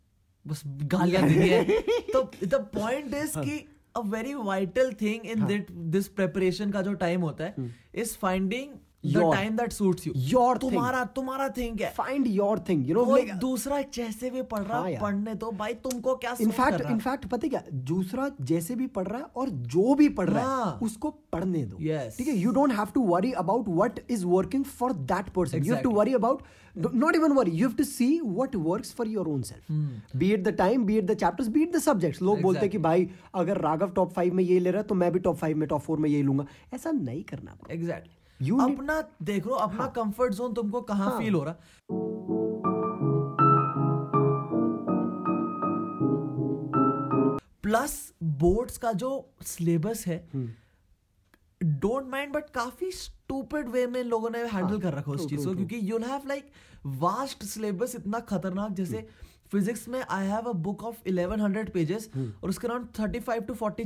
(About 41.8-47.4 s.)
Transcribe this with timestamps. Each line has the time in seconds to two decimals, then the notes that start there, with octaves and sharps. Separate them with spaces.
41.89 A2 F#3 A3
42.27 A2 F#3 A3
42.64 A2 F#3 A3 D6
42.83 D6
43.00 C#3 E3 G#3
43.39 C#3 E3 G#3 E6
43.57 D#6
43.76 C#3 E3 G#3
44.13 C#3 E3 G#3 D6
44.50 A2 F#3 A#3 D4
44.87 A2 F#3 A#3 D4 D#6
45.25 A2 F#3 A#3 D4 D#6
45.62 A2 F#3 A#3 D4 D#6
46.00 C3 D#3 G#3 C#4
46.36 C3 D#3 G#3 C#4
46.73 C3 D#3 G#3 C#4 E6
47.11 C3 D#3 G#3 C#4 D#6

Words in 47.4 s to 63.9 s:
प्लस बोर्ड्स का जो सिलेबस है डोंट माइंड बट काफ़ी स्टूपिड वे में लोगों ने हैंडल कर रखा उस चीज़ को। क्योंकि you'll have like vast syllabus इतना खतरनाक जैसे फिजिक्स में I have a book of 1100 pages और उसके अराउंड 35 टू 40